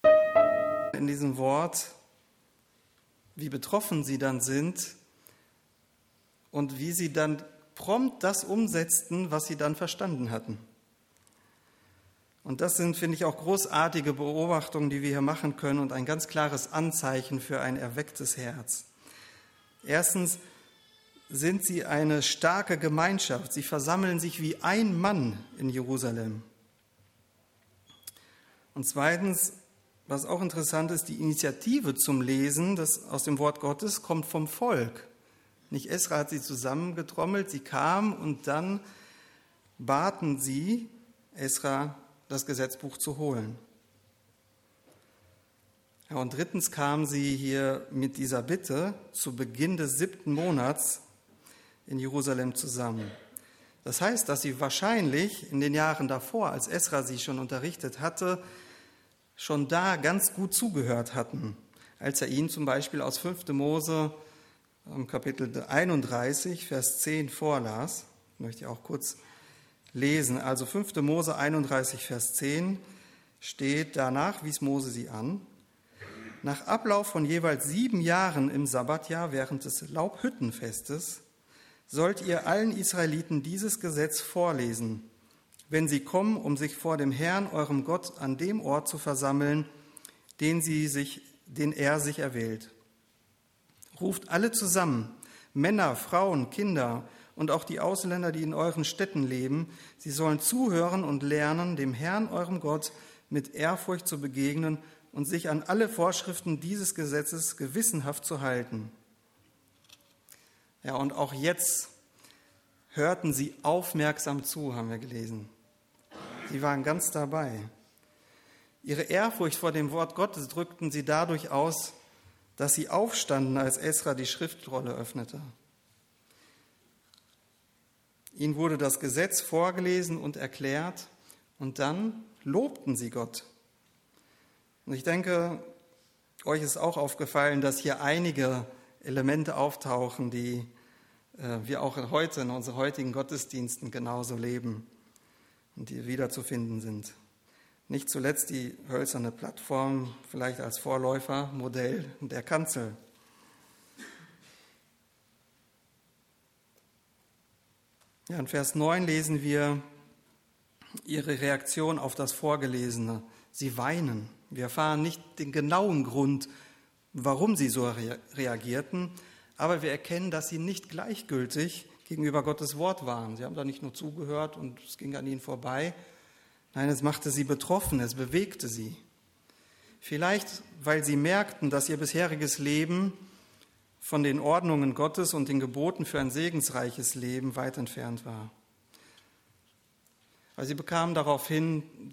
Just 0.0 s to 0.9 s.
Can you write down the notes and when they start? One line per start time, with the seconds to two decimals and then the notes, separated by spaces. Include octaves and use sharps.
0.04 D#5
0.35 E5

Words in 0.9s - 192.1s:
in diesem Wort, wie betroffen sie dann sind und wie sie dann prompt das umsetzten, was sie dann verstanden hatten. Und das sind, finde ich, auch großartige Beobachtungen, die wir hier machen können und ein ganz klares Anzeichen für ein erwecktes Herz. Erstens sind sie eine starke Gemeinschaft. Sie versammeln sich wie ein Mann in Jerusalem. Und zweitens, was auch interessant ist, die Initiative zum Lesen das aus dem Wort Gottes kommt vom Volk. Nicht Esra hat sie zusammengetrommelt, sie kam und dann baten sie, Esra das Gesetzbuch zu holen. Ja, und drittens kam sie hier mit dieser Bitte zu Beginn des siebten Monats in Jerusalem zusammen. Das heißt, dass sie wahrscheinlich in den Jahren davor, als Esra sie schon unterrichtet hatte, schon da ganz gut zugehört hatten, als er ihnen zum Beispiel aus 5. Mose Kapitel 31, Vers 10 vorlas. Ich möchte auch kurz lesen. Also 5. Mose 31, Vers 10 steht, danach wies Mose sie an. Nach Ablauf von jeweils sieben Jahren im Sabbatjahr während des Laubhüttenfestes sollt ihr allen Israeliten dieses Gesetz vorlesen, wenn sie kommen, um sich vor dem Herrn, eurem Gott, an dem Ort zu versammeln, den, sie sich, den er sich erwählt. Ruft alle zusammen, Männer, Frauen, Kinder, und auch die Ausländer, die in euren Städten leben, sie sollen zuhören und lernen, dem Herrn, eurem Gott, mit Ehrfurcht zu begegnen und sich an alle Vorschriften dieses Gesetzes gewissenhaft zu halten. Ja, und auch jetzt hörten sie aufmerksam zu, haben wir gelesen. Sie waren ganz dabei. Ihre Ehrfurcht vor dem Wort Gottes drückten sie dadurch aus, dass sie aufstanden, als Esra die Schriftrolle öffnete. Ihnen wurde das Gesetz vorgelesen und erklärt und dann lobten sie Gott. Und ich denke, euch ist auch aufgefallen, dass hier einige Elemente auftauchen, die äh, wir auch heute in unseren heutigen Gottesdiensten genauso leben und die wiederzufinden sind. Nicht zuletzt die hölzerne Plattform, vielleicht als Vorläufermodell der Kanzel. Ja, in Vers 9 lesen wir ihre Reaktion auf das Vorgelesene. Sie weinen. Wir erfahren nicht den genauen Grund, warum sie so reagierten, aber wir erkennen, dass sie nicht gleichgültig gegenüber Gottes Wort waren. Sie haben da nicht nur zugehört und es ging an ihnen vorbei. Nein, es machte sie betroffen, es bewegte sie. Vielleicht, weil sie merkten, dass ihr bisheriges Leben von den Ordnungen Gottes und den Geboten für ein segensreiches Leben weit entfernt war. Aber sie bekamen daraufhin